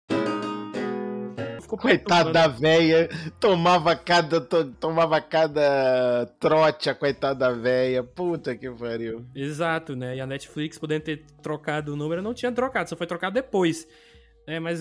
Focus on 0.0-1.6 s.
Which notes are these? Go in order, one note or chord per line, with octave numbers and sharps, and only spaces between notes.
A#2 G#3 C#4 E4
D#4
D#4
B2 G#3 B3
A#2 A#3 C#4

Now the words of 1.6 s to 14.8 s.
ficou Coitada perturbando. da véia, tomava cada, to- tomava cada trote a coitada da véia. Puta que pariu. Exato, né? E a Netflix, podendo ter trocado o número, não tinha trocado, só foi trocado depois. É, mas